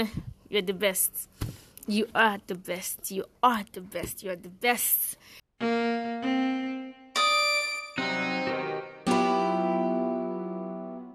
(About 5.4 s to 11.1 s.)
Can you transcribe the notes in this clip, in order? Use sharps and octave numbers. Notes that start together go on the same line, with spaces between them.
A#3
C4
D5 D#6 D7
C3 F#3 G3 C4 D#4 F#6
G#1 B2 D#3 F#4 G4 G5
F#3 B3 E4 F4 G4